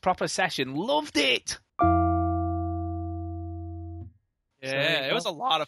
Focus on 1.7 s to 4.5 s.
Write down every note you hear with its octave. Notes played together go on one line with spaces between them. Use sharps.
F2 E4 F5 D6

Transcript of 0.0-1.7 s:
proper session. Loved it."